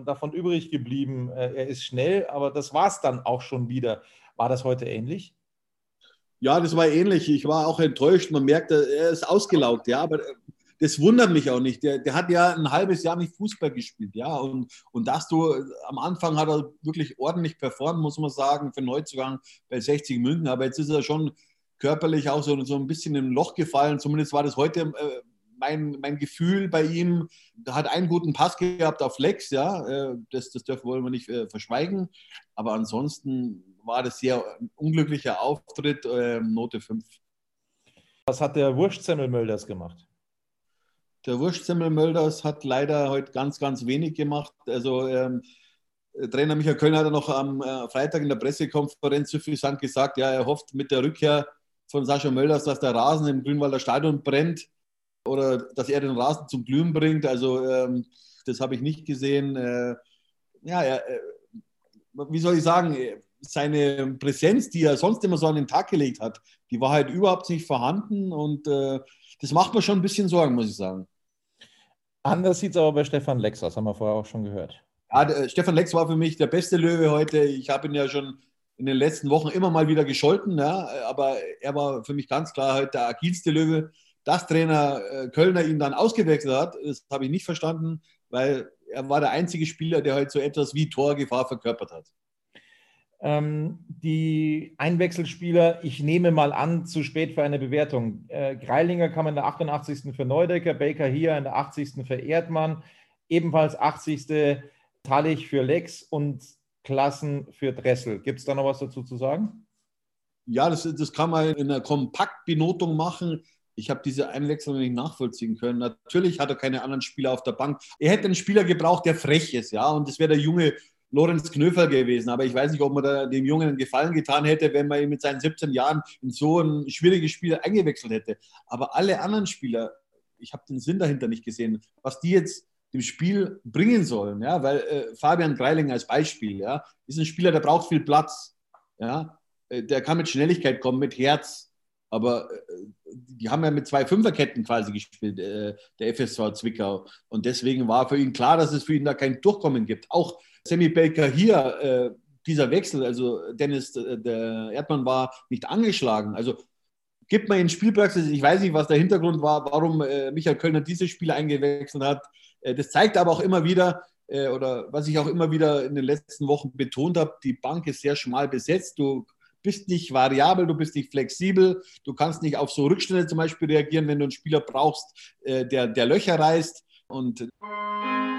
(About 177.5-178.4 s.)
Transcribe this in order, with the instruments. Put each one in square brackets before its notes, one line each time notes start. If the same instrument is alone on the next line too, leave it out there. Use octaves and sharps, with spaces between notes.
[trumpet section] G#3 C6
[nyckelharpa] C4 G#5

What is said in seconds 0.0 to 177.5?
davon übrig geblieben. Äh, er ist schnell, aber das war es dann auch schon wieder. War das heute ähnlich? Ja, das war ähnlich. Ich war auch enttäuscht. Man merkt, er ist ausgelaugt, ja, aber das wundert mich auch nicht. Der, der hat ja ein halbes Jahr nicht Fußball gespielt, ja. Und, und dass du am Anfang hat er wirklich ordentlich performt, muss man sagen, für Neuzugang bei 60 München. Aber jetzt ist er schon körperlich auch so, so ein bisschen im Loch gefallen. Zumindest war das heute äh, mein, mein Gefühl bei ihm. Er hat einen guten Pass gehabt auf Lex, ja. Äh, das, das dürfen wollen wir nicht äh, verschweigen. Aber ansonsten war das sehr unglücklicher Auftritt, äh, Note 5. Was hat der Wurstsemmel Mölders gemacht? Der Wurstsemmel Mölders hat leider heute ganz, ganz wenig gemacht. Also ähm, Trainer Michael Kölner hat noch am äh, Freitag in der Pressekonferenz suffisant gesagt, ja, er hofft mit der Rückkehr von Sascha Mölders, dass der Rasen im Grünwalder Stadion brennt oder dass er den Rasen zum Glühen bringt. Also ähm, das habe ich nicht gesehen. Äh, ja, er, äh, wie soll ich sagen, seine Präsenz, die er sonst immer so an den Tag gelegt hat, die war halt überhaupt nicht vorhanden und äh, das macht mir schon ein bisschen Sorgen, muss ich sagen. Anders sieht es aber bei Stefan Lex aus, haben wir vorher auch schon gehört. Ja, der, Stefan Lex war für mich der beste Löwe heute. Ich habe ihn ja schon in den letzten Wochen immer mal wieder gescholten, ja, aber er war für mich ganz klar heute der agilste Löwe. Dass Trainer äh, Kölner ihn dann ausgewechselt hat, das habe ich nicht verstanden, weil er war der einzige Spieler, der heute so etwas wie Torgefahr verkörpert hat. Ähm, die Einwechselspieler, ich nehme mal an, zu spät für eine Bewertung. Äh, Greilinger kam in der 88. für Neudecker, Baker hier in der 80. für Erdmann, ebenfalls 80. Tallich für Lex und Klassen für Dressel. Gibt es da noch was dazu zu sagen? Ja, das, das kann man in einer Kompaktbenotung machen. Ich habe diese Einwechslung nicht nachvollziehen können. Natürlich hat er keine anderen Spieler auf der Bank. Er hätte einen Spieler gebraucht, der frech ist, ja, und das wäre der junge Lorenz Knöfer gewesen. Aber ich weiß nicht, ob man dem Jungen einen Gefallen getan hätte, wenn man ihn mit seinen 17 Jahren in so ein schwieriges Spiel eingewechselt hätte. Aber alle anderen Spieler, ich habe den Sinn dahinter nicht gesehen, was die jetzt dem Spiel bringen sollen. Ja? Weil äh, Fabian Greiling als Beispiel ja, ist ein Spieler, der braucht viel Platz. Ja? Äh, der kann mit Schnelligkeit kommen, mit Herz. Aber äh, die haben ja mit zwei Fünferketten quasi gespielt, äh, der FSV Zwickau. Und deswegen war für ihn klar, dass es für ihn da kein Durchkommen gibt. Auch Sammy Baker hier, äh, dieser Wechsel, also Dennis, äh, der Erdmann war nicht angeschlagen. Also gibt man in Spielpraxis, ich weiß nicht, was der Hintergrund war, warum Michael Kölner diese Spieler eingewechselt hat. Das zeigt aber auch immer wieder, oder was ich auch immer wieder in den letzten Wochen betont habe, die Bank ist sehr schmal besetzt. Du bist nicht variabel, du bist nicht flexibel, du kannst nicht auf so Rückstände zum Beispiel reagieren, wenn du einen Spieler brauchst, äh, der, der Löcher reißt. Und